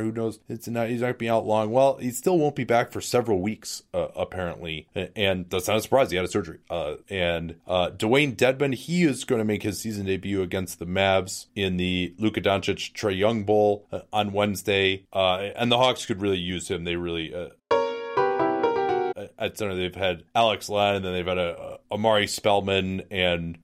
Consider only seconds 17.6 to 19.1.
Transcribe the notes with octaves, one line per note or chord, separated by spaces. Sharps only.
A#4 C#5
G4 B4
E4 G4
A#4
G4
F#4